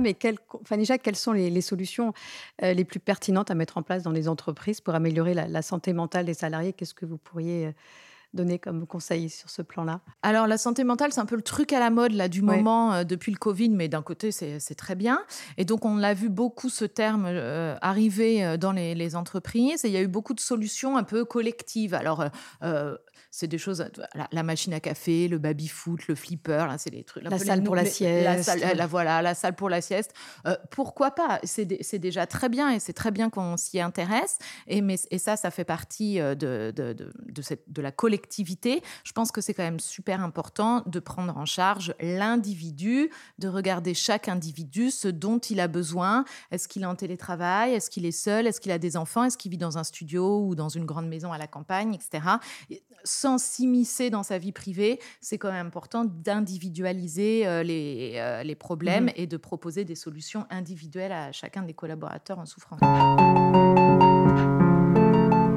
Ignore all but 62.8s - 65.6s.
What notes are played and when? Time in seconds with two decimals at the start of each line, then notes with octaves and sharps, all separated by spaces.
62.82 C#3 A5
63.00 A#5
63.18 F#3 A5
63.36 A5
63.54 F#3 A#5
63.77 A5
63.88 C#3
64.01 A#5
64.25 C#3
64.60 F3
64.95 A3 A5
65.13 A#5
65.32 A5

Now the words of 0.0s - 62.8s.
Mais quel, Fanny Jacques, quelles sont les, solutions euh, les plus pertinentes à mettre en place dans les entreprises pour améliorer la, santé mentale des salariés? Qu'est-ce que vous pourriez euh, donner comme conseil sur ce plan-là? Alors la santé mentale, c'est un peu le truc à la mode là du moment euh, depuis le Covid, mais d'un côté c'est très bien. Et donc on l'a vu beaucoup ce terme arriver dans les, les, entreprises et il y a eu beaucoup de solutions un peu collectives. Alors c'est des choses, la, machine à café, le baby-foot, le flipper, là, c'est des trucs. La salle pour la sieste. La, salle, la, voilà, la salle pour la sieste. Euh, pourquoi pas? C'est déjà très bien et c'est très bien qu'on s'y intéresse. Et, mais, et ça, ça fait partie euh, de, de, de, cette, de la collectivité. Je pense que c'est quand même super important de prendre en charge l'individu, de regarder chaque individu, ce dont il a besoin. Est-ce qu'il est en télétravail? Est-ce qu'il est seul? Est-ce qu'il a des enfants? Est-ce qu'il vit dans un studio ou dans une grande maison à la campagne, etc sans s'immiscer dans sa vie privée, c'est quand même important d'individualiser euh, les, euh, les problèmes Mhm. et de proposer des solutions individuelles à chacun des collaborateurs en souffrance.